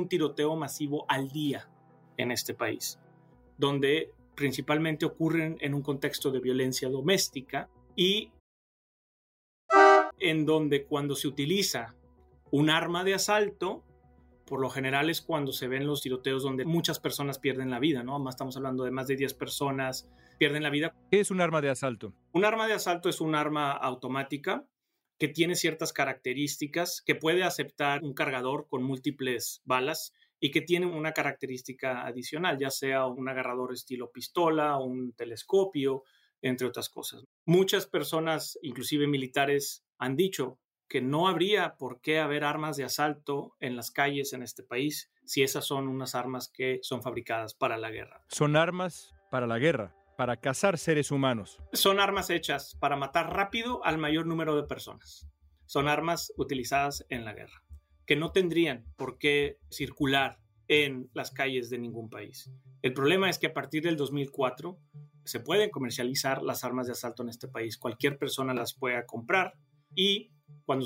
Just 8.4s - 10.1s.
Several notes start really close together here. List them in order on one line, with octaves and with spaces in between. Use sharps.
E5 G4 D#4 F#5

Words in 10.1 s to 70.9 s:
en donde cuando se utiliza un arma de asalto, por lo general es cuando se ven los tiroteos donde muchas personas pierden la vida, ¿no? Más estamos hablando de más de 10 personas pierden la vida. ¿Qué es un arma de asalto? Un arma de asalto es un arma automática que tiene ciertas características, que puede aceptar un cargador con múltiples balas y que tienen una característica adicional, ya sea un agarrador estilo pistola, un telescopio, entre otras cosas. Muchas personas, inclusive militares, han dicho que no habría por qué haber armas de asalto en las calles en este país si esas son unas armas que son fabricadas para la guerra. Son armas para la guerra, para cazar seres humanos. Son armas hechas para matar rápido al mayor número de personas. Son armas utilizadas en la guerra que no tendrían por qué circular en las calles de ningún país. El problema es que a partir del 2004 se pueden comercializar las armas de asalto en este país. Cualquier persona las pueda comprar y cuando